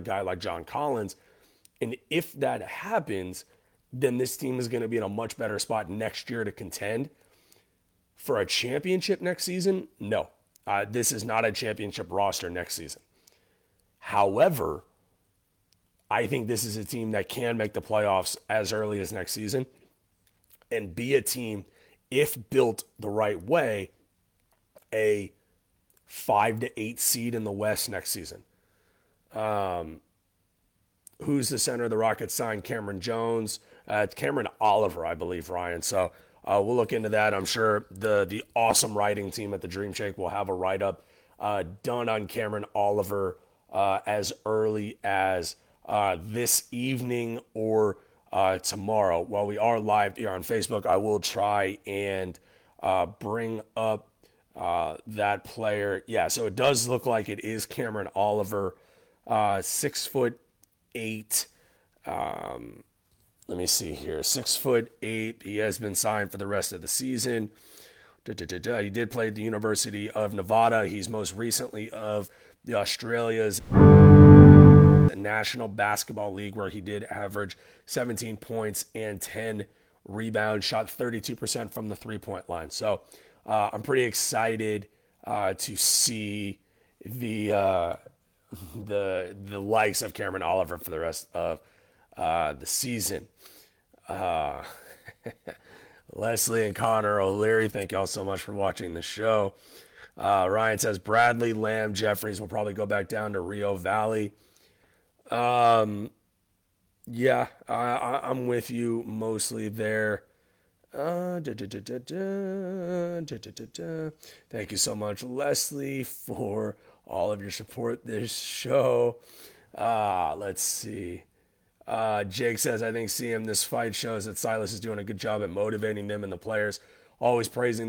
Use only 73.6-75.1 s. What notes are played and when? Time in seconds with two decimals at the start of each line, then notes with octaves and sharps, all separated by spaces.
73.72 F1 G2 D3 B3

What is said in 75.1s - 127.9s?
National Basketball League, where he did average 17 points and 10 rebounds, shot 32% from the three point line. So uh, I'm pretty excited uh, to see the uh, the the likes of Cameron Oliver for the rest of uh, the season. Uh, Leslie and Connor O'Leary, thank y'all so much for watching the show. Uh, Ryan says Bradley, Lamb, Jeffries will probably go back down to Rio Valley. Um, yeah, I, am with you mostly there. Uh, da, da, da, Thank you so much, Leslie, for all of your support this show. Uh, let's see. Uh, Jake says, I think seeing this fight shows that Silas is doing a good job at motivating them and the players always praising